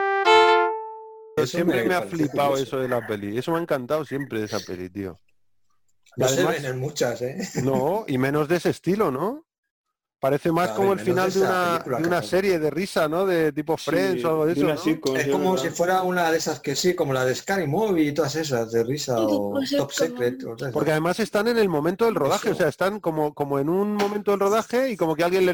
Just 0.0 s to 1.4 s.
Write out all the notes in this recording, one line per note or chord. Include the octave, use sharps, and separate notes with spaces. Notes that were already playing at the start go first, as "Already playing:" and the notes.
Already playing: G4
F4 A4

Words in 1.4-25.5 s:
Eso siempre me me ha flipado curioso. eso de la peli. Eso me ha encantado siempre de esa peli, tío. No se Además- ven en muchas, ¿eh? No, y menos de ese estilo, ¿no? Parece más Claro, como el final de una, película de una serie de risa, ¿no? De tipo Friends o algo de eso, una ¿no? sitcom, Es como verdad. si fuera una de esas que sí, como la de Scary Movie y todas esas, de risa o Top como- Secret. o Porque además están en el momento del rodaje, Eso. o sea, están como, como en un momento del rodaje y como que alguien les